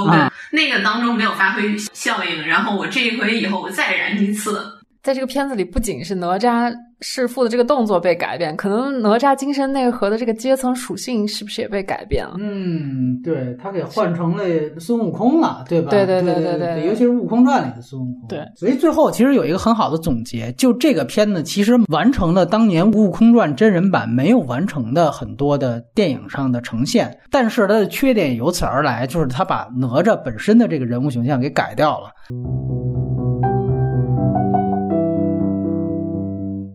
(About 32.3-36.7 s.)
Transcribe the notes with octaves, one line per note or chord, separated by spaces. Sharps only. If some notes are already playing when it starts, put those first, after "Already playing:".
Already playing: B2
C2
B2
C2
B2
G3 G5
C2
B2
G2 E5
F#5
G3
F#5
G2
F#5
E3 E5
G2
G2
E3
G2
G2
G2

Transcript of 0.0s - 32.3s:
那个当中没有发挥效应，然后我这一回以后我再燃一次。在这个片子里，不仅是哪吒弑父的这个动作被改变，可能哪吒精神内核的这个阶层属性是不是也被改变了？嗯，对他给换成了孙悟空了，对吧？对对对对对，尤其是《悟空传》里的孙悟空。对，所以最后其实有一个很好的总结，就这个片子其实完成了当年《悟空传》真人版没有完成的很多的电影上的呈现，但是它的缺点由此而来，就是他把哪吒本身的这个人物形象给改掉了。